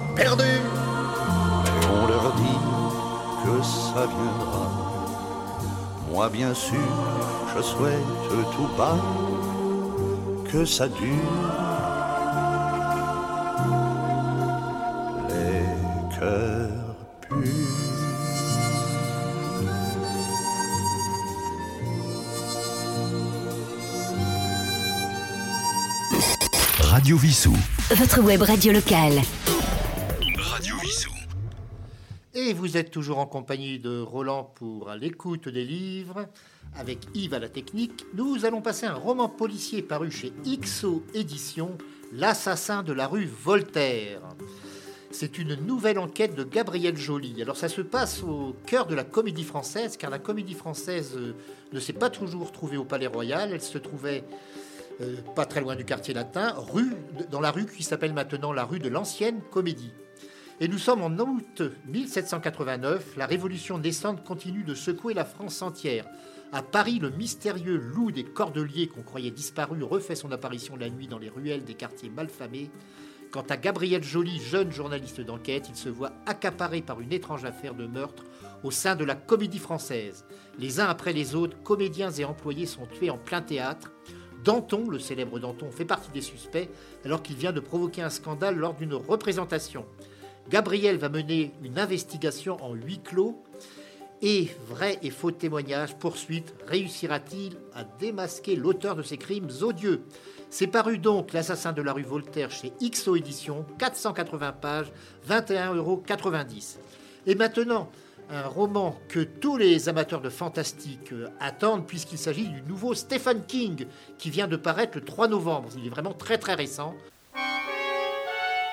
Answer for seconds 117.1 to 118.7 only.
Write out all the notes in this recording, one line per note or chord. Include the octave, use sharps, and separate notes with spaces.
C4 D4 G5 C#6
G4 G#4 C#5
A4 F#5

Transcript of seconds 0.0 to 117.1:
perdus. Mais on leur dit que ça viendra. Moi, bien sûr, je souhaite tout bas que ça dure. Radio Vissou. Votre web radio locale. Radio Vissou. Et vous êtes toujours en compagnie de Roland pour l'écoute des livres, avec Yves à la technique. Nous allons passer un roman policier paru chez XO Éditions, L'assassin de la rue Voltaire. C'est une nouvelle enquête de Gabriel Joly. Alors ça se passe au cœur de la comédie française, car la comédie française euh, ne s'est pas toujours trouvée au Palais Royal, elle se trouvait euh, pas très loin du quartier latin, rue, dans la rue qui s'appelle maintenant la rue de l'ancienne comédie. Et nous sommes en août 1789. La révolution naissante continue de secouer la France entière. À Paris, le mystérieux loup des Cordeliers qu'on croyait disparu refait son apparition la nuit dans les ruelles des quartiers malfamés. Quant à Gabriel Joly, jeune journaliste d'enquête, il se voit accaparé par une étrange affaire de meurtre au sein de la comédie française. Les uns après les autres, comédiens et employés sont tués en plein théâtre. Danton, le célèbre Danton, fait partie des suspects alors qu'il vient de provoquer un scandale lors d'une représentation. Gabriel va mener une investigation en huis clos. Et vrai et faux témoignages, poursuite, réussira-t-il à démasquer l'auteur de ces crimes odieux? C'est paru donc L'assassin de la rue Voltaire chez XO Éditions, 480 pages, 21,90 euros. Et maintenant, un roman que tous les amateurs de fantastique euh, attendent puisqu'il s'agit du nouveau Stephen King qui vient de paraître le 3 novembre. Il est vraiment très très récent.